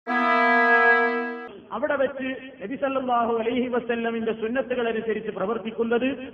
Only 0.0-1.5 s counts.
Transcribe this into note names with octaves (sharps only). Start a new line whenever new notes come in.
A#3 B3 E4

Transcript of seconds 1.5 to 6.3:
അവിടെ വെച്ച് നബിസല്ലാഹു അലൈഹി വസ്ല്ലമിന്റെ സുന്നത്തുകൾ അനുസരിച്ച് പ്രവർത്തിക്കുന്നത്